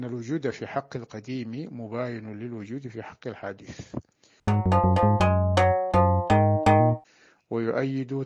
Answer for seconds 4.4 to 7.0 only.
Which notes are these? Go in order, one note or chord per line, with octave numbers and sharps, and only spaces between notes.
G#2 F#3
F#2
F3
F#2
F3
G#2
F#2 G#3
F#3
F#2 F3
G#2 D#3
G#2 D#3
A#2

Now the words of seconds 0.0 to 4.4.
الوجود في حق القديم مباين للوجود في حق الحادث.